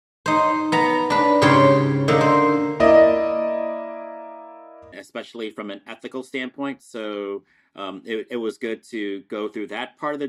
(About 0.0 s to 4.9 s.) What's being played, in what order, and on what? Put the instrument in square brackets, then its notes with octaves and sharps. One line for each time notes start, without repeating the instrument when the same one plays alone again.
[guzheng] D#4 C5
B3 A#5
D4 B4
G#2 C#3 G4 C5 C#5 G5
D3 A#3 D#4
C5
[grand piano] A#3 E4 D5 D#5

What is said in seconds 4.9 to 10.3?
especially from an ethical standpoint. So um, it, it was good to go through that part of the